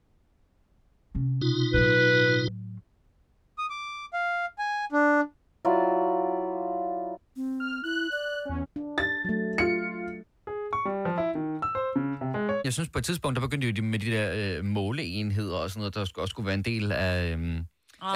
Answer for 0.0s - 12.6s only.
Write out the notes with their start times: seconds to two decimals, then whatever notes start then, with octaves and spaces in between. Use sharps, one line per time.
1.15 C3 C#4
1.41 B2 D#4 F4
1.74 A2 F#3 B4
3.58 D#6
3.70 D6
4.13 F5
4.59 G#5
4.92 D4
5.65 F#3 E4 F4 D5
7.36 C4
7.60 F6
7.84 E4 F#6
8.11 D5
8.45 E2 C#4
8.76 D4
8.98 A6
9.25 F#3 A3
9.58 F4 C#7
10.47 G#4
10.73 C#6
10.85 G3
11.05 F3
11.18 E4
11.35 D#3
11.62 E6
11.75 C5
11.96 C#3
12.21 C3
12.34 G#3
12.49 C#5